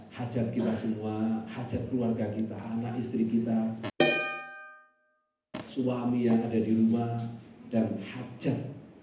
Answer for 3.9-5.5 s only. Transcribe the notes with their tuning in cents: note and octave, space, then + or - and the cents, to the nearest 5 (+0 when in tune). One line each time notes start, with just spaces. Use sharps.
D#5 -30 G5 +0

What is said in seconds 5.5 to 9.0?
suami yang ada di rumah, dan hajat